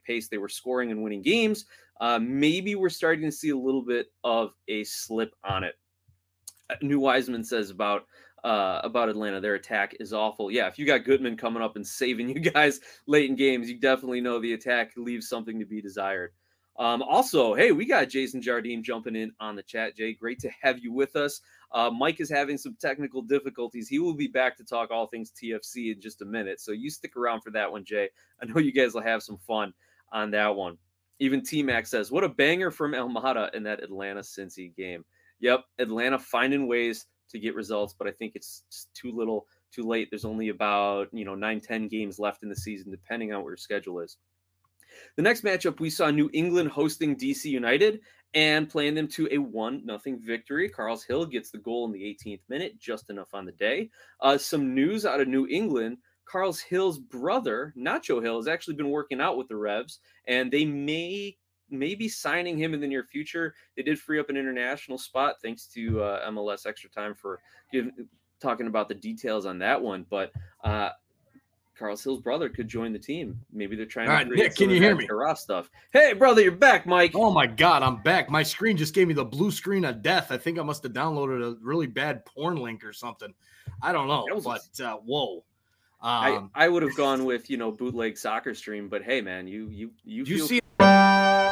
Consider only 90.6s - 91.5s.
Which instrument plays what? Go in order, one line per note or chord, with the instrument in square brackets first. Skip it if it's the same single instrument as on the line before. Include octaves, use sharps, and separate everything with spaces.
[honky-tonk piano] G3 [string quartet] G5